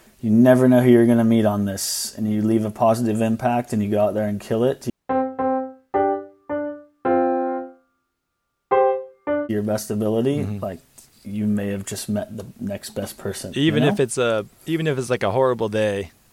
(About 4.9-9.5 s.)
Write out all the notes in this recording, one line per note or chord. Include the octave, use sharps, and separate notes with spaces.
C4
C4
D4 G4
D4
C4 F4
G4 C5
D4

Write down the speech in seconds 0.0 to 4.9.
you never know who you're going to meet on this. And you leave a positive impact and you go out there and kill it to